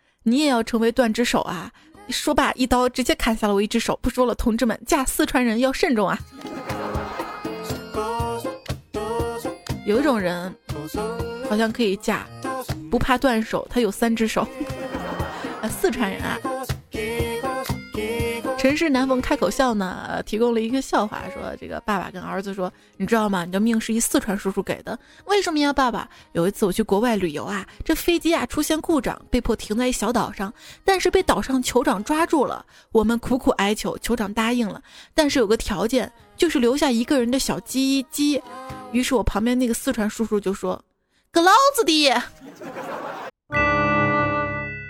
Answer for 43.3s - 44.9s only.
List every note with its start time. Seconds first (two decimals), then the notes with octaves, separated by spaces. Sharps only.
43.52 C#2 G#2 D4 F#6 B6 E7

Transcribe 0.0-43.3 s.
：“你也要成为断指手啊？”说罢，一刀直接砍下了我一只手。不说了，同志们，嫁四川人要慎重啊。有一种人，好像可以嫁，不怕断手，他有三只手。啊，四川人啊。城市南风开口笑呢，提供了一个笑话，说这个爸爸跟儿子说，你知道吗？你的命是一四川叔叔给的。为什么呀，爸爸？有一次我去国外旅游啊，这飞机啊出现故障，被迫停在一小岛上，但是被岛上酋长抓住了。我们苦苦哀求，酋长答应了，但是有个条件，就是留下一个人的小鸡鸡。于是我旁边那个四川叔叔就说：“个老子的！”